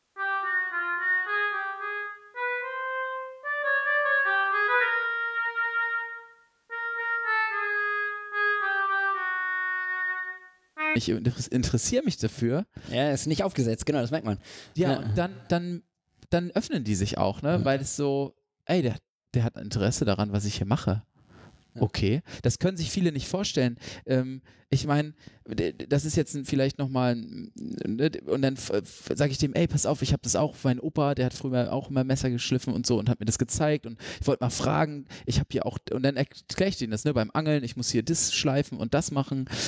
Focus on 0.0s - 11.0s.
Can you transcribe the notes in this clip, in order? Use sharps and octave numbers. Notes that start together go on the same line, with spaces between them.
G4
F#4
F4
F#4
G#4
G4
G#4
B4
C5
D5
C#5
D5
C#5
G4
G#4
B4
A#4
A#4
A#4
A4
G#4
G#4
G4
G4
F#4
D#4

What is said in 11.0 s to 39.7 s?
ich inter- interessiere mich dafür, Ja, ist nicht aufgesetzt, genau, das merkt man. ja, und dann, dann, dann öffnen die sich auch, ne, weil es so, ey, der, der hat Interesse daran, was ich hier mache. Okay, das können sich viele nicht vorstellen. Ähm, ich meine, das ist jetzt vielleicht nochmal, ne, und dann sage ich dem, ey, pass auf, ich habe das auch, mein Opa, der hat früher auch immer Messer geschliffen und so und hat mir das gezeigt und ich wollte mal fragen, ich habe hier auch, und dann erkläre ich denen das, ne, beim Angeln, ich muss hier das schleifen und das machen